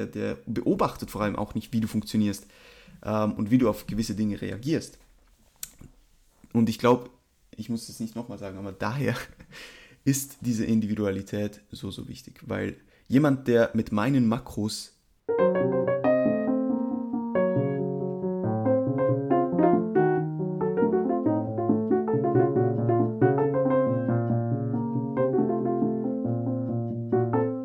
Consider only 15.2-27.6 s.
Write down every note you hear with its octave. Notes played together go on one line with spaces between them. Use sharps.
A#4
F#3 C5
C#5
C3
C5
C3 C#5
C4 D#5
A3
C4
A#3
A#3
A#3
F#3 C#5
C#3
F#3
F#3
F#3
A2
C4 C5
C#3
C5
C#3
C4 F4
F3
D#4
F4
A3
D#3 F#4
D#3
F#3
F#3 A4
A#4
A3
F#4
C4 F4
A2 D#4
A2
F4
A3
A3 F#4
A4
C#3
F4
C#3 F4 F#4
A#2 F#4
A#2
F4
A3
C#3 F#4
A4
C#3
C5
C4
C5
A#2
A#2
A#2
C#3
A#3
C#3
C3 C5
F#4
A3
F4
C3 F4
A3
C4
A#2
C4
A#2
A#2
A#2 F#4
C4 A4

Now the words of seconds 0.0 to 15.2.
der beobachtet vor allem auch nicht, wie du funktionierst ähm, und wie du auf gewisse Dinge reagierst. Und ich glaube, ich muss es nicht nochmal sagen, aber daher ist diese Individualität so, so wichtig, weil jemand, der mit meinen Makros